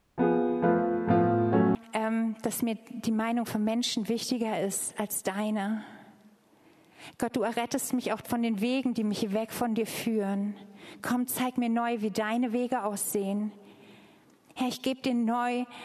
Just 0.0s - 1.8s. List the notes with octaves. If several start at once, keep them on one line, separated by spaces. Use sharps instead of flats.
F3 B3 F4 G#4
F3 A3 F4 B4
A2 F3 B3 F4
F#3 A3 C#4 F#4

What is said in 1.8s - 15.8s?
ähm, dass mir die Meinung von Menschen wichtiger ist als deine. Gott, du errettest mich auch von den Wegen, die mich weg von dir führen. Komm, zeig mir neu, wie deine Wege aussehen. Herr, ich gebe dir neu